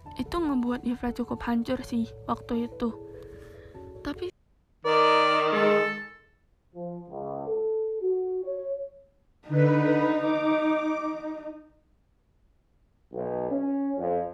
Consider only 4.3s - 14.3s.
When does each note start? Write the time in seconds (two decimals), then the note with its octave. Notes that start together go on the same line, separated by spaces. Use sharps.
4.85 D#3 A#4 D5
5.53 G#3 A4
6.75 F3
7.09 C#2
7.47 A4
8.01 F#4
8.44 C#5
9.48 D3 D#4 B4
10.20 D6
13.12 B1
13.49 C#4
13.98 F2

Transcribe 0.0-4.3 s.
itu ngebuat Ifra cukup hancur sih waktu itu. Tapi